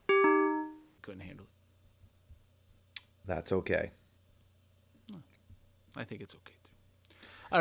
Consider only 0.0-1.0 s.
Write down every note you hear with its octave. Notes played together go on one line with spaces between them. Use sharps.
G4
D#4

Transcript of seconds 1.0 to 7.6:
couldn't handle it. That's okay. I think it's okay too. All